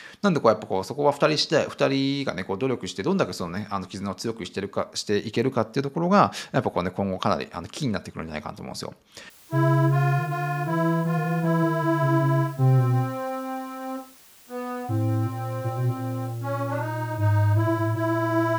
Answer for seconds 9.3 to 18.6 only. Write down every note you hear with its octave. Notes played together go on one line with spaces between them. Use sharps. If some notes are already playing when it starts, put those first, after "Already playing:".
C#3 E4
F4
D#3
D3 F4
E3 E4
E3 F4
D#3
E3
E3 E4
D#3
D3
C#3
C#3
C3 C4
B2
B3
A2 C4
A#2
A#2
B2
A#2
C#4
D4
D#4
G#2 D#4
A2 E4
A#2
A2
A#2 E4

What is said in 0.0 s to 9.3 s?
なんでこうやっぱこうそこは2人して2人がねこう努力してどんだけそのねあの絆を強くしてるかしていけるかっていうところがやっぱこうね今後かなりあのキーになってくるんじゃないかなと思うんですよ。